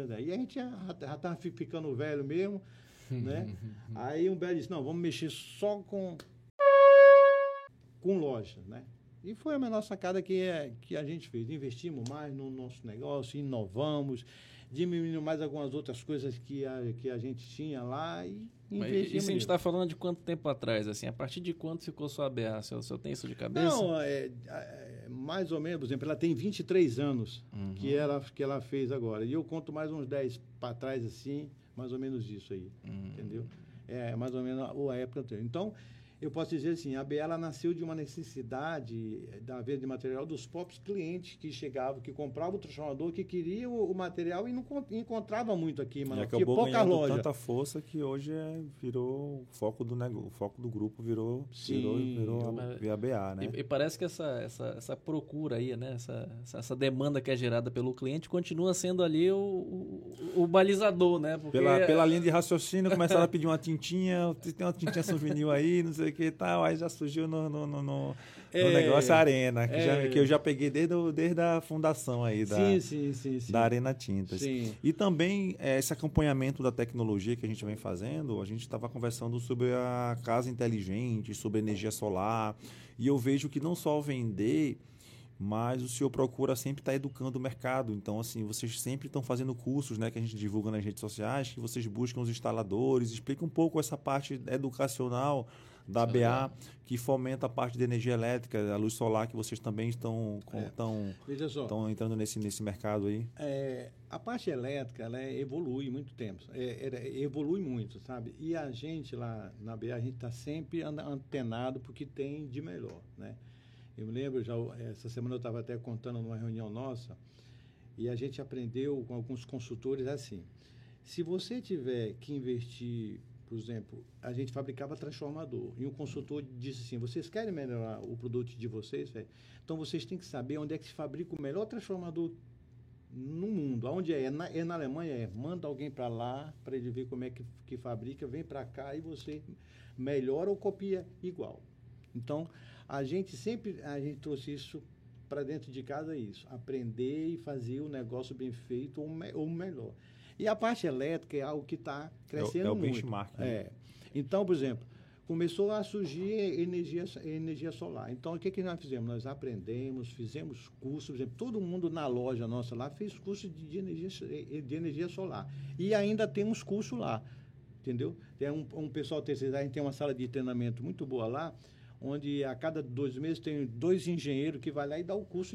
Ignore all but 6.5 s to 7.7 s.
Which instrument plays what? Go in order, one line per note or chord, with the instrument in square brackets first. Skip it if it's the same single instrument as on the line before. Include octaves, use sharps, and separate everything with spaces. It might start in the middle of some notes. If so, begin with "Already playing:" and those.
[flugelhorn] C#5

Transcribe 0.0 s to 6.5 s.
E a gente já estava ficando velho mesmo, né? Aí um belo disse, não, vamos mexer só com,